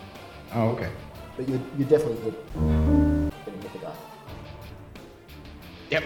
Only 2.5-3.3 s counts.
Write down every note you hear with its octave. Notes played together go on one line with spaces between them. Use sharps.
D#2
D4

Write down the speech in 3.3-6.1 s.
gonna hit the guy. Yep.